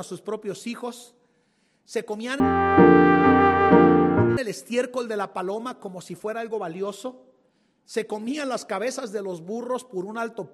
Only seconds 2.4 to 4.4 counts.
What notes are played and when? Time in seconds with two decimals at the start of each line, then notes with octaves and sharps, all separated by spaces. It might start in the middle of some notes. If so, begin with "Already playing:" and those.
Already playing: F2 G4
2.77 D3 F3 A#3
3.24 F2
3.70 D3 F3 A#3
4.17 A#2